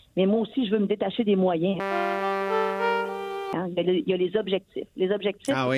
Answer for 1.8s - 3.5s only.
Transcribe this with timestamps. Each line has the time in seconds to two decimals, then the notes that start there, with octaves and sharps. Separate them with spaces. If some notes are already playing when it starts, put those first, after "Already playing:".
Already playing: G3
1.91 F4
2.21 G4
2.50 A4
2.79 A#4
3.09 G4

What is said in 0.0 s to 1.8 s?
Mais moi aussi, je veux me détacher des moyens.